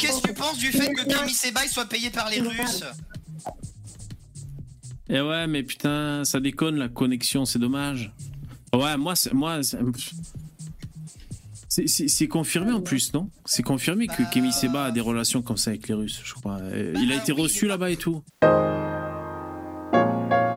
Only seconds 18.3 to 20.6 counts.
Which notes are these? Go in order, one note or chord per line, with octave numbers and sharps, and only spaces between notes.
F2 D#3 G#3 C5 D#5
A#2 F3 G#3 C4 C#5 F5
C#5 F5